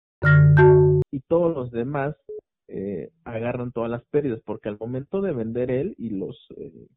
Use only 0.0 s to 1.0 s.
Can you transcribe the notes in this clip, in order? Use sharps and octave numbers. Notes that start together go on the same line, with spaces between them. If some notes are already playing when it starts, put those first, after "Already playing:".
F#2 D3 F6 A#6
F#4 A5 G6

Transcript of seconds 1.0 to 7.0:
y todos los demás eh, agarran todas las pérdidas porque al momento de vender él y los